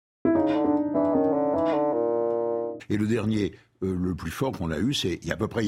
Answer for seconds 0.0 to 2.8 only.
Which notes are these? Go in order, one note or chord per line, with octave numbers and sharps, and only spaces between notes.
E4
C#3 D#4
D3
D4
E3 D4
D#3 C#4
D3
E3 D#4
D3
A#2